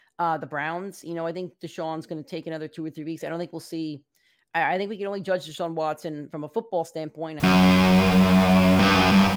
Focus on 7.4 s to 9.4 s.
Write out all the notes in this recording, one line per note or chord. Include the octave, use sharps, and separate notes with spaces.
F#2
G2
F#2
G2